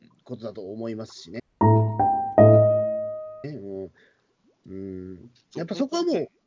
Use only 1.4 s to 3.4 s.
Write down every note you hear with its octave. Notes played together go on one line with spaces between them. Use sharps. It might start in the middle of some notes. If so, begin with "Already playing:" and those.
A2 A#5
G5
A2 D#5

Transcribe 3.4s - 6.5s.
うん。うん、やっぱそこはもう、